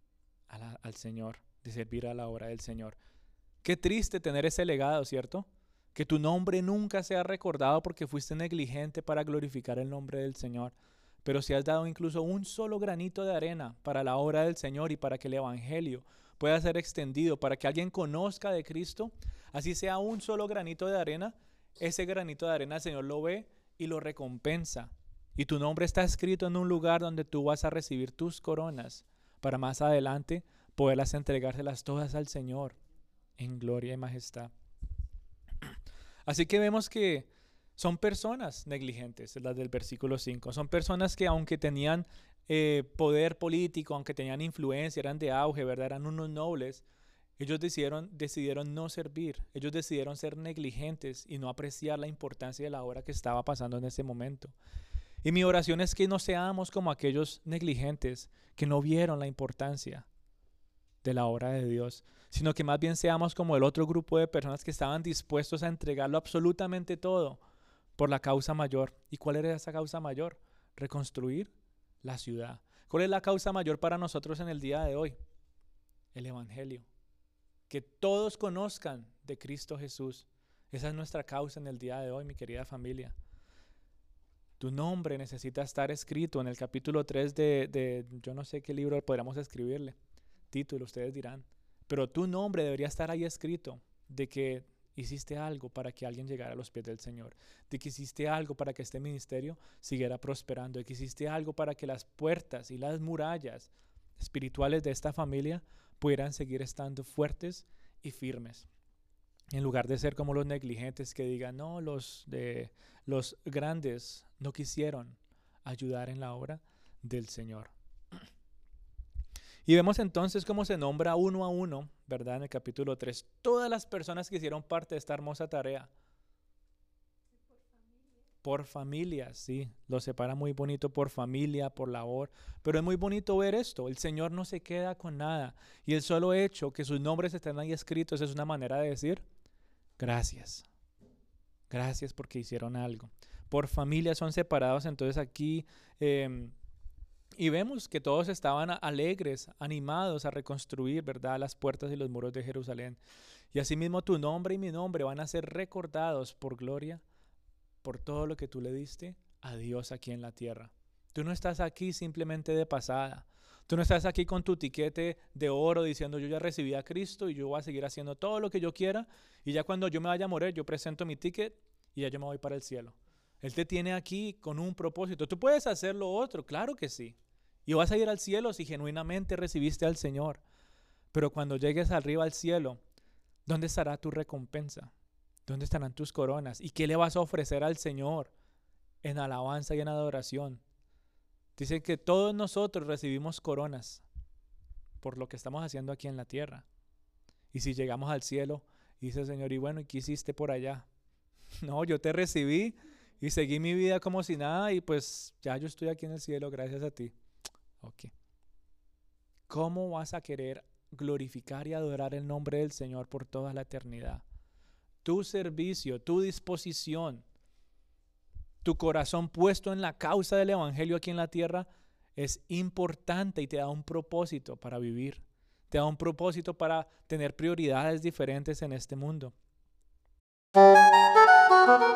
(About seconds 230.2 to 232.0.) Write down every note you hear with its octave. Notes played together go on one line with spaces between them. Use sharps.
G3
G#5
A#5
A4
F#5
F#4
B3
A#4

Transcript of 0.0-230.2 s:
al Señor, de servir a la obra del Señor. Qué triste tener ese legado, ¿cierto? Que tu nombre nunca sea recordado porque fuiste negligente para glorificar el nombre del Señor. Pero si has dado incluso un solo granito de arena para la obra del Señor y para que el Evangelio pueda ser extendido, para que alguien conozca de Cristo, así sea un solo granito de arena, ese granito de arena el Señor lo ve y lo recompensa. Y tu nombre está escrito en un lugar donde tú vas a recibir tus coronas para más adelante poderlas entregárselas todas al Señor en gloria y majestad. Así que vemos que son personas negligentes, las del versículo 5. Son personas que aunque tenían eh, poder político, aunque tenían influencia, eran de auge, ¿verdad? Eran unos nobles. Ellos decidieron, decidieron no servir, ellos decidieron ser negligentes y no apreciar la importancia de la obra que estaba pasando en ese momento. Y mi oración es que no seamos como aquellos negligentes que no vieron la importancia de la obra de Dios, sino que más bien seamos como el otro grupo de personas que estaban dispuestos a entregarlo absolutamente todo por la causa mayor. ¿Y cuál era esa causa mayor? Reconstruir la ciudad. ¿Cuál es la causa mayor para nosotros en el día de hoy? El Evangelio. Que todos conozcan de Cristo Jesús. Esa es nuestra causa en el día de hoy, mi querida familia. Tu nombre necesita estar escrito en el capítulo 3 de, de yo no sé qué libro podríamos escribirle título, ustedes dirán, pero tu nombre debería estar ahí escrito de que hiciste algo para que alguien llegara a los pies del Señor, de que hiciste algo para que este ministerio siguiera prosperando, de que hiciste algo para que las puertas y las murallas espirituales de esta familia pudieran seguir estando fuertes y firmes. En lugar de ser como los negligentes que digan, no, los, de, los grandes no quisieron ayudar en la obra del Señor. Y vemos entonces cómo se nombra uno a uno, ¿verdad? En el capítulo 3, todas las personas que hicieron parte de esta hermosa tarea. Por familia, sí, lo separa muy bonito por familia, por labor, pero es muy bonito ver esto, el Señor no se queda con nada y el solo hecho que sus nombres estén ahí escritos es una manera de decir gracias, gracias porque hicieron algo. Por familia son separados, entonces aquí em, y vemos que todos estaban alegres, animados a reconstruir, ¿verdad?, las puertas y los muros de Jerusalén. Y asimismo tu nombre y mi nombre van a ser recordados por gloria, por todo lo que tú le diste a Dios aquí en la tierra. Tú no estás aquí simplemente de pasada. Tú no estás aquí con tu tiquete de oro diciendo yo ya recibí a Cristo y yo voy a seguir haciendo todo lo que yo quiera y ya cuando yo me vaya a morir yo presento mi ticket y ya yo me voy para el cielo. Él te tiene aquí con un propósito. ¿Tú puedes hacer lo otro? Claro que sí. Y vas a ir al cielo si genuinamente recibiste al Señor. Pero cuando llegues arriba al cielo, ¿dónde estará tu recompensa? ¿Dónde estarán tus coronas? ¿Y qué le vas a ofrecer al Señor en alabanza y en adoración? Dicen que todos nosotros recibimos coronas por lo que estamos haciendo aquí en la tierra. Y si llegamos al cielo, dice el Señor, y bueno, ¿y qué hiciste por allá? No, yo te recibí y seguí mi vida como si nada y pues ya yo estoy aquí en el cielo gracias a ti. Ok. ¿Cómo vas a querer glorificar y adorar el nombre del Señor por toda la eternidad? Tu servicio, tu disposición, tu corazón puesto en la causa del Evangelio aquí en la tierra es importante y te da un propósito para vivir. Te da un propósito para tener prioridades diferentes en este mundo.